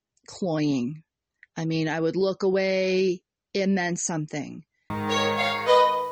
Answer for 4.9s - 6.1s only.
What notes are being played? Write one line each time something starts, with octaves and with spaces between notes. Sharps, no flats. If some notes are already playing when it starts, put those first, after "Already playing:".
Already playing: G#2 D#3
A#4 C#5
C#5 F5
B4 D#5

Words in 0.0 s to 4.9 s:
cloying. I mean, I would look away, it meant something.